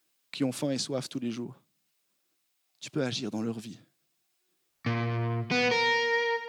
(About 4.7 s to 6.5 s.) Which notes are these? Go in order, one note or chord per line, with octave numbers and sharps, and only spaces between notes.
A#2
B3
A#4